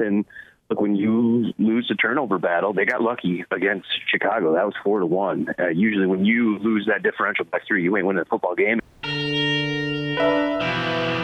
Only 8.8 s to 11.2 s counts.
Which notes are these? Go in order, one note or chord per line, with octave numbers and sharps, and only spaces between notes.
D3 A#4
D4 B4 E5
B2 E3 F3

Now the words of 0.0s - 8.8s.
And look, when you lose the turnover battle, they got lucky against Chicago. That was four to one. Uh, usually, when you lose that differential by three, you ain't winning a football game.